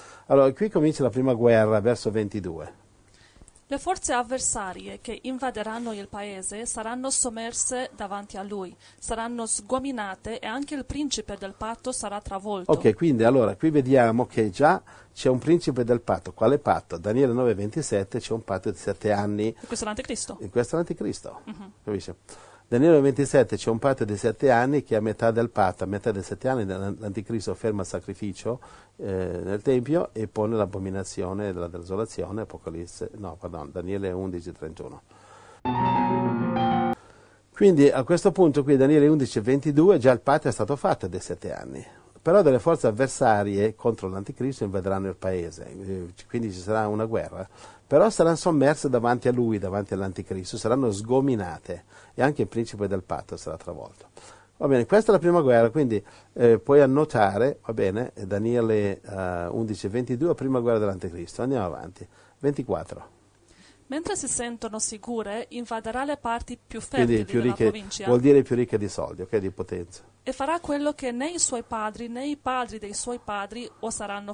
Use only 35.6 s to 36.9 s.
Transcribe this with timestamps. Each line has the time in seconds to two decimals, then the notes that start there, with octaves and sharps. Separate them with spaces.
35.65 B2 A5
35.75 A#5
35.80 F#3 A5
35.95 B2 G#5
36.10 F#3
36.25 A#2
36.41 F3
36.56 A#2 G5
36.71 F3 F#5